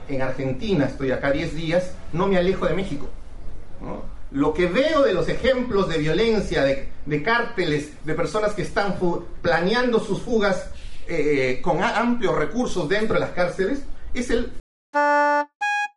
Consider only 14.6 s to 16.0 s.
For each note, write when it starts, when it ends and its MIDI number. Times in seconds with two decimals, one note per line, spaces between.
14.95 15.41 62
15.62 15.85 80